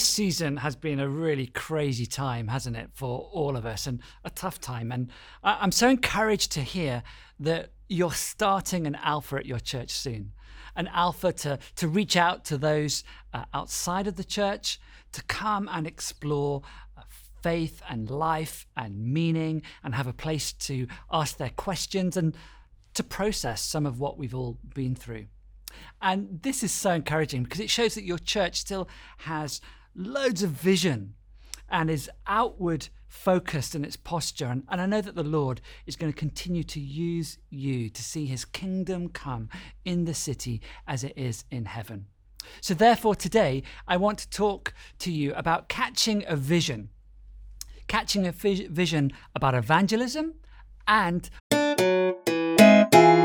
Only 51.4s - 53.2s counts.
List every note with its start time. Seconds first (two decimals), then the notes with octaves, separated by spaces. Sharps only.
51.51 D4
51.78 F#3
52.27 E3
52.58 G#3 C4 D#4 E5
52.92 E3 F4 G#4